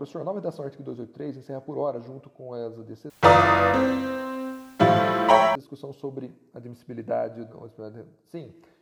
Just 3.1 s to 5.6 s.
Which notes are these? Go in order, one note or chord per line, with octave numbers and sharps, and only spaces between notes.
F#1 F4 B4 D5 A#5 D#6
C4
A2 F3 G3 E4 F4
C#5 E5 G5 A#5 B5